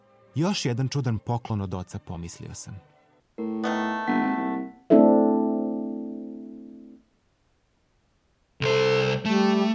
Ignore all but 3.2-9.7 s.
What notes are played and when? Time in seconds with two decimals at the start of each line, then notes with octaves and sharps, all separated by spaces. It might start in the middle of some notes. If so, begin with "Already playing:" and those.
3.38 A2 A#4
3.63 D#3 A3 B3
4.08 G1 A#3 F#5 B6
4.21 G#1
4.36 C2
4.90 A3 C4 D4 E4 A4 E5
8.61 C2 A4 C5
9.25 G3 A3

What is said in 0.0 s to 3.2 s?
Još jedan čudan poklon od oca, pomislio sam.